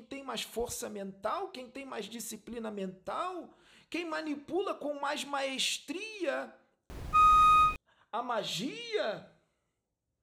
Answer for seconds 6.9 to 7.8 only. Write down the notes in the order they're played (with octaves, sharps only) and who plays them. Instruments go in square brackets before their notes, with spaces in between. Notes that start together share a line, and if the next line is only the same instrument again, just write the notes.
[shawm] D#6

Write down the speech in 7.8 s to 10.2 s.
a magia.